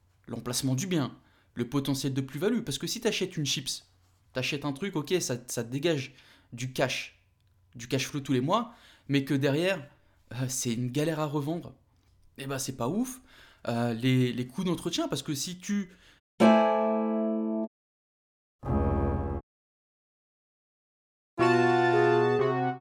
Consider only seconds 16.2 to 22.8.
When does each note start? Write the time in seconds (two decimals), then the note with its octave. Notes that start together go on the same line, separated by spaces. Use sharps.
16.40 A3 E4 C5 D5 E5 G#5
18.63 F1 C#2
21.39 B2 F4 F#4 A5
21.92 G#4
22.39 C3 F#4